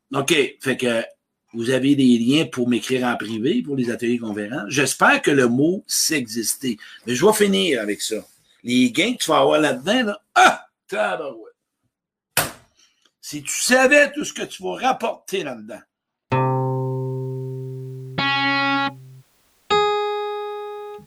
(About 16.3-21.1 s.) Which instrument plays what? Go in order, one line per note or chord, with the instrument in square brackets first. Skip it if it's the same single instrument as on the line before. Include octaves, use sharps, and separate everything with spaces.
[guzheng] C3
[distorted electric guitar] C#4
[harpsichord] G#4